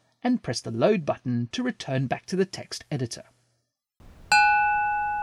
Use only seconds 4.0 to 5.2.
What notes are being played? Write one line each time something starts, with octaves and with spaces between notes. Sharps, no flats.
G#5 F#6 E7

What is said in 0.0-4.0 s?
and press the load button to return back to the text editor.